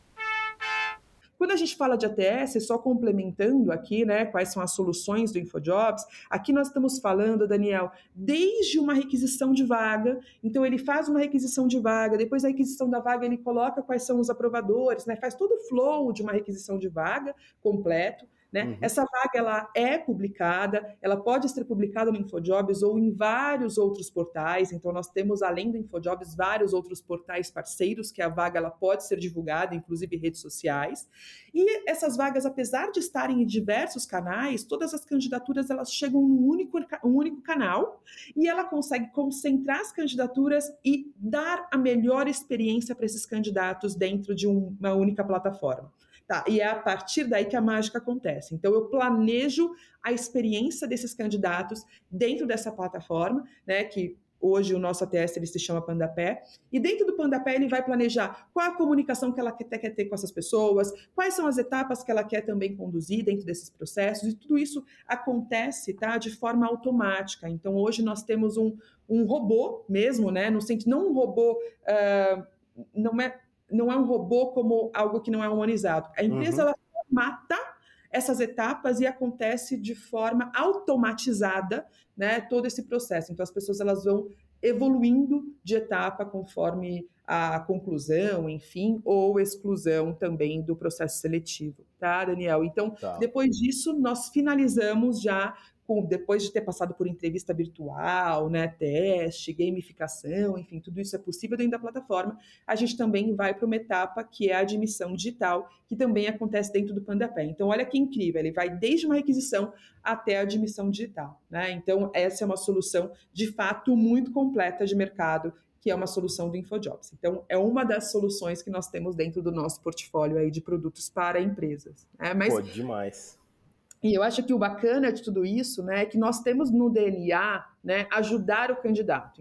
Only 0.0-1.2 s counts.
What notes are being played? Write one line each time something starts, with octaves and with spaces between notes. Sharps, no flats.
A4
C4 F4 A4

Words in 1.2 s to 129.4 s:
Quando a gente fala de ATS, só complementando aqui, né, quais são as soluções do InfoJobs, aqui nós estamos falando, Daniel, desde uma requisição de vaga, então ele faz uma requisição de vaga, depois da requisição da vaga ele coloca quais são os aprovadores, né, faz todo o flow de uma requisição de vaga completo, né? Uhum. Essa vaga ela é publicada, ela pode ser publicada no InfoJobs ou em vários outros portais. Então nós temos além do InfoJobs vários outros portais parceiros que a vaga ela pode ser divulgada, inclusive redes sociais. E essas vagas, apesar de estarem em diversos canais, todas as candidaturas elas chegam num único, um único canal e ela consegue concentrar as candidaturas e dar a melhor experiência para esses candidatos dentro de uma única plataforma. Tá, e é a partir daí que a mágica acontece. Então, eu planejo a experiência desses candidatos dentro dessa plataforma, né, que Hoje o nosso ATS ele se chama Pandapé. E dentro do Pandapé ele vai planejar qual a comunicação que ela quer, quer, ter com essas pessoas, quais são as etapas que ela quer também conduzir dentro desses processos. E tudo isso acontece tá, de forma automática. Então hoje nós temos um, um robô mesmo, né? No sentido, não um robô. Uh, não é não é um robô como algo que não é humanizado. A empresa uhum. ela mata essas etapas e acontece de forma automatizada, né, todo esse processo. Então as pessoas elas vão evoluindo de etapa conforme a conclusão, enfim, ou exclusão também do processo seletivo, tá, Daniel? Então, tá. depois disso, nós finalizamos já com, depois de ter passado por entrevista virtual, né, teste, gamificação, enfim, tudo isso é possível dentro da plataforma, a gente também vai para uma etapa que é a admissão digital, que também acontece dentro do Pandapé. Então, olha que incrível, ele vai desde uma requisição até a admissão digital. Né? Então, essa é uma solução, de fato, muito completa de mercado, que é uma solução do InfoJobs. Então, é uma das soluções que nós temos dentro do nosso portfólio aí de produtos para empresas. Né? Mas, Pô, demais. E eu acho que o bacana de tudo isso, né, é que nós temos no DNA, né, ajudar o candidato.